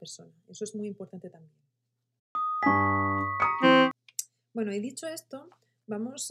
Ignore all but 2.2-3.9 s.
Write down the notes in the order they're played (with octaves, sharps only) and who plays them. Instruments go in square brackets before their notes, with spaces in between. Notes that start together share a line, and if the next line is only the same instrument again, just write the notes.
[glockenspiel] D#6
[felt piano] G2 G#5 [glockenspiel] C#6 B6
[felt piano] A#5 D#6 C#7
[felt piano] E3 [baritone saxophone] C4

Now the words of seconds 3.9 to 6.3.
Bueno, y dicho esto, vamos